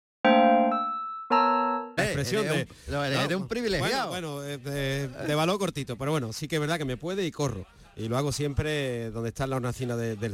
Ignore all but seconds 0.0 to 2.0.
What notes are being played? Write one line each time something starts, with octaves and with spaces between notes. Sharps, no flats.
A3 A#3 D4 C5 F5 G5
E6
B3 A#4 C#5 A5 A#5 E6